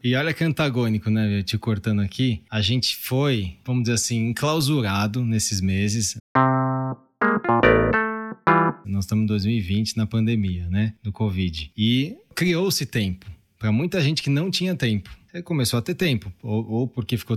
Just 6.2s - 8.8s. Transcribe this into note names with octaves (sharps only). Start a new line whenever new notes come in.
C3 C4
G3 G#3 A#3
A#2 F4
A1 A3 B3 A#4 D5
A3 A4
E3 G3 F4